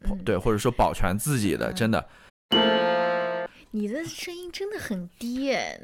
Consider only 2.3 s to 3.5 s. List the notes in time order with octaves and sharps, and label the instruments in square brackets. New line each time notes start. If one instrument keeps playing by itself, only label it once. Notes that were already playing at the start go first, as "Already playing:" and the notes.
[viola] F3 [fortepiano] A3 [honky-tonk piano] A#3 E4 [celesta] F#7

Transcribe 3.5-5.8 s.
你的声音真的很低耶。